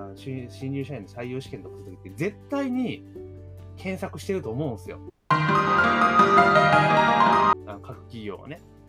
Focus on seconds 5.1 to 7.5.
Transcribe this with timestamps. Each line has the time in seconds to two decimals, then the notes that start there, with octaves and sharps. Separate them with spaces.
5.30 D#3 C6
5.49 G3
5.55 D#6
5.67 F2
5.78 F6
5.84 A#3
6.01 A#3 D#6
6.19 G3 D#6
6.37 G3 F5
6.55 D#3 D#5
6.72 D#3 G#5
6.90 A#3
6.97 A#5
7.08 A#3
7.20 C6
7.26 G3
7.33 D#6